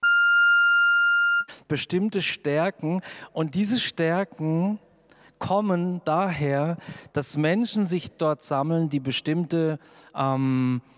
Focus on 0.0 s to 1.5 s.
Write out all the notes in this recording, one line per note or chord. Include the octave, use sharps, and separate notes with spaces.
F6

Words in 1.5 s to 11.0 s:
bestimmte Stärken. Und diese Stärken kommen daher, dass Menschen sich dort sammeln, die bestimmte ähm,